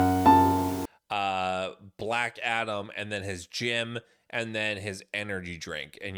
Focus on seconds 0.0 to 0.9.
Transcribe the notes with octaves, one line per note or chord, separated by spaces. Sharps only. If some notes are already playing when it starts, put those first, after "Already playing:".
Already playing: F#2 F#5
F#2 A5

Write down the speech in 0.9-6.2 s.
uh black adam and then his gym and then his energy drink and